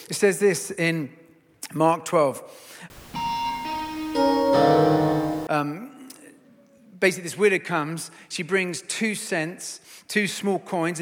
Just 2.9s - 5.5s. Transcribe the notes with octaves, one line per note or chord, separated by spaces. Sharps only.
C4 A#5
D#4
C#4 A#4
G2 A#2 D3 D#3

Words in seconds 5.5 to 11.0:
Um, basically, this widow comes. She brings two cents, two small coins.